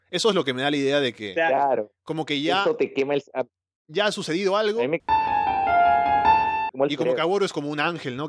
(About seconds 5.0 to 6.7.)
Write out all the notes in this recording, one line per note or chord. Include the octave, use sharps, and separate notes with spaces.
A5
G#5
G5
F5
G#5
G#5
A5